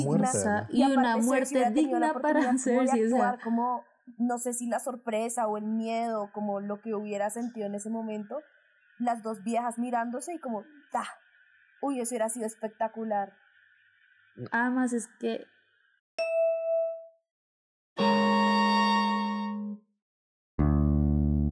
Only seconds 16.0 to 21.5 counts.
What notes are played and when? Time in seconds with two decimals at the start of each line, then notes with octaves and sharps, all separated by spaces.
16.19 E5
17.99 G#3 A#4 C#5 A#5 C#6
20.59 D2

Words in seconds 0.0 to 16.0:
muerte. Esa- además. Y una muerte Cersei hubiera tenido digna la para oportunidad como de Cersei, o sea. como, no sé si la sorpresa o el miedo, como lo que hubiera sentido en ese momento, las dos viejas mirándose y como, ¡ta! Uy, eso hubiera sido espectacular. Además es que,